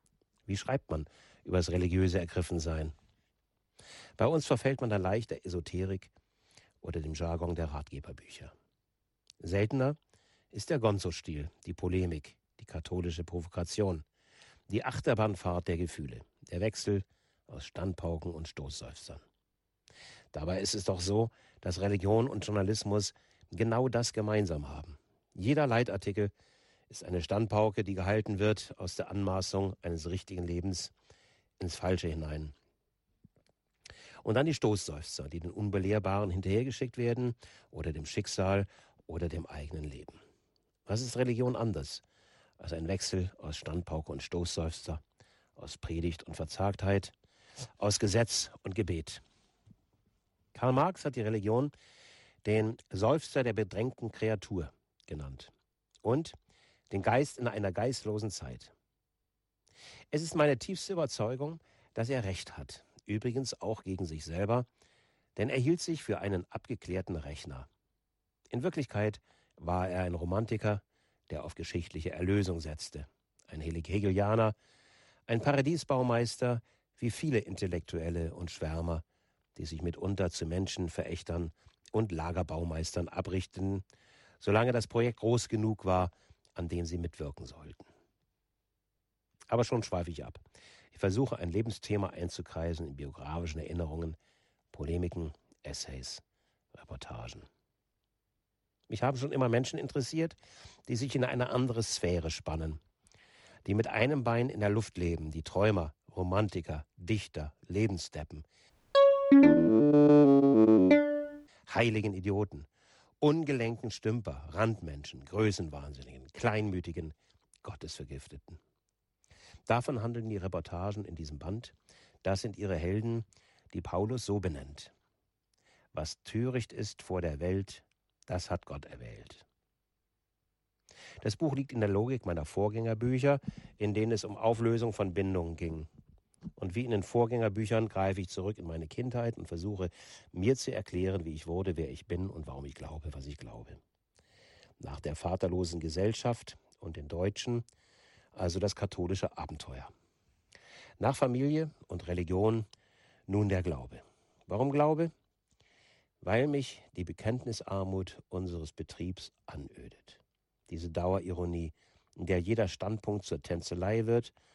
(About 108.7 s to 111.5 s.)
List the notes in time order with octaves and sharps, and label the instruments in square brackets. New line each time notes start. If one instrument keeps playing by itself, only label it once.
[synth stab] C#5
C#4
[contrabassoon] E2 [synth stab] D4
[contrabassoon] E2
A2
D3
D3
D3
C#3
C#3
A2
A2
F#2
[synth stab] D4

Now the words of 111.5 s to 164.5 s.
heiligen Idioten, ungelenken Stümper, Randmenschen, Größenwahnsinnigen, Kleinmütigen, Gottesvergifteten. Davon handeln die Reportagen in diesem Band. Das sind ihre Helden, die Paulus so benennt. Was töricht ist vor der Welt, das hat Gott erwählt. Das Buch liegt in der Logik meiner Vorgängerbücher, in denen es um Auflösung von Bindungen ging. Und wie in den Vorgängerbüchern greife ich zurück in meine Kindheit und versuche mir zu erklären, wie ich wurde, wer ich bin und warum ich glaube, was ich glaube. Nach der vaterlosen Gesellschaft und den Deutschen also das katholische Abenteuer. Nach Familie und Religion nun der Glaube. Warum Glaube? Weil mich die Bekenntnisarmut unseres Betriebs anödet. Diese Dauerironie, in der jeder Standpunkt zur Tänzelei wird